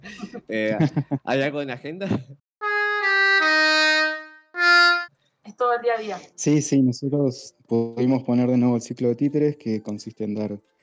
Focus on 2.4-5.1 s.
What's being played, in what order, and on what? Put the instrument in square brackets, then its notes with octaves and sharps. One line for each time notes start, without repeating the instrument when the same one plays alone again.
[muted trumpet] G#4
G4
D#4
F4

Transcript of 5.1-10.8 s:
Es todo el día a día. Sí, sí, nosotros pudimos poner de nuevo el ciclo de títeres, que consiste en dar